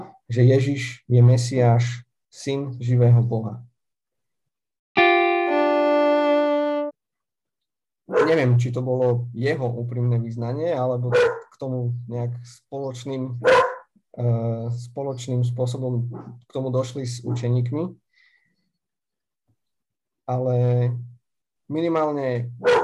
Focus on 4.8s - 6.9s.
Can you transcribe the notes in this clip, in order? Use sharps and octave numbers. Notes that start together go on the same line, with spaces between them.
F4 G4
D4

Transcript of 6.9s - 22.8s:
Neviem, či to bolo jeho úprimné vyznanie, alebo k tomu nejak spoločným, uh, spoločným spôsobom k tomu došli s učeníkmi. Ale minimálne